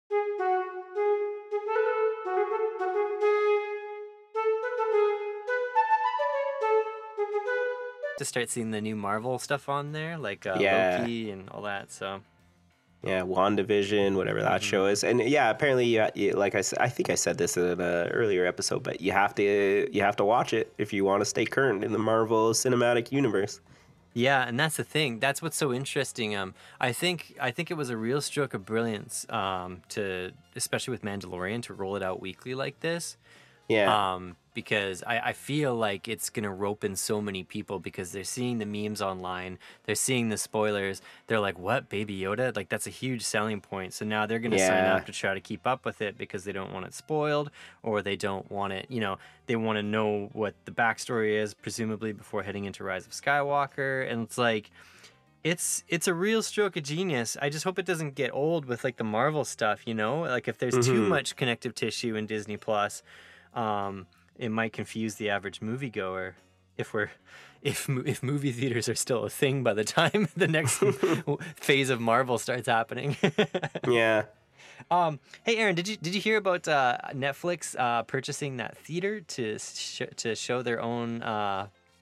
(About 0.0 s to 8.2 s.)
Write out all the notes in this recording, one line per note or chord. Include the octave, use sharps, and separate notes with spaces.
G#4
F#4
G#4
G#4
A4
B4
A4
F#4
G#4
A4
F#4
G#4
G#4
A4
B4
A4
G#4
B4
A5
A5
B5
D5
C#5
A4
G#4
G#4
B4
D5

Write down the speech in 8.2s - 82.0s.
to start seeing the new Marvel stuff on there, like uh, Yeah. Loki and all that. So Yeah, WandaVision, whatever that Mm-hmm. show is, and yeah, apparently, you, like I said, I think I said this in an earlier episode, but you have to you have to watch it if you want to stay current in the Marvel Cinematic Universe. Yeah, and that's the thing. That's what's so interesting. Um, I think I think it was a real stroke of brilliance um, to, especially with Mandalorian, to roll it out weekly like this. Yeah. Um, because I, I feel like it's gonna rope in so many people because they're seeing the memes online, they're seeing the spoilers. They're like, "What, Baby Yoda?" Like that's a huge selling point. So now they're gonna sign up to try to keep up with it because they don't want it spoiled or they don't want it. You know, they want to know what the backstory is, presumably before heading into Rise of Skywalker. And it's like, it's it's a real stroke of genius. I just hope it doesn't get old with like the Marvel stuff. You know, like if there's too Mhm. much connective tissue in Disney Plus, um, it might confuse the average moviegoer. If we're if if movie theaters are still a thing by the time the next phase of Marvel starts happening. yeah. Um, hey Aaron, did you did you hear about uh, Netflix uh, purchasing that theater to sh- to show their own uh,